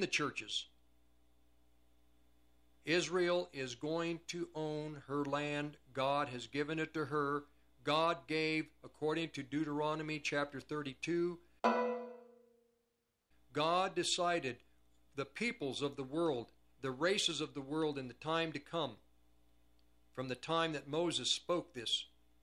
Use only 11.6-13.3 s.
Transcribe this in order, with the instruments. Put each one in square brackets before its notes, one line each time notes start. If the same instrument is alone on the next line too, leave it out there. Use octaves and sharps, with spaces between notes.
[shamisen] A#3 B4 E5